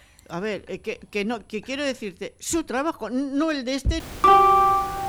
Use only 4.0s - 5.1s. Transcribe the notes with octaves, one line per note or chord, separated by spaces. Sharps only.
F#4 G4 D6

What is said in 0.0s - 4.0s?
A ver, eh, que, que no, que quiero decirte, su trabajo, no el de este,